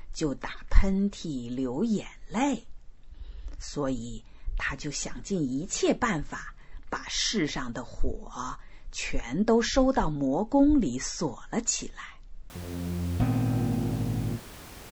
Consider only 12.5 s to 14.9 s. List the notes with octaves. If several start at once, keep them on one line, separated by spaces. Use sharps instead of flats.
F2
G#1 A#2 B3 C4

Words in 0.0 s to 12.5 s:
就打喷嚏、流眼泪，所以他就想尽一切办法。把世上的火全都收到魔宫里锁了起来，